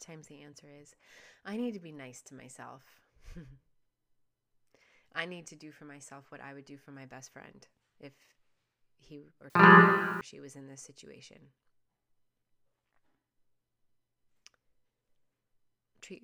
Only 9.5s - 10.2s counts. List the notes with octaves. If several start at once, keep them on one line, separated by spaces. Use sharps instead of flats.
F3 G3 G#3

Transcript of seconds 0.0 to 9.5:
times the answer is, I need to be nice to myself. I need to do for myself what I would do for my best friend if he or